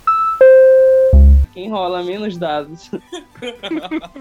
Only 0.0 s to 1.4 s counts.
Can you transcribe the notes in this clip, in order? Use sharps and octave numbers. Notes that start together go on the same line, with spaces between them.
E6
C5
C#2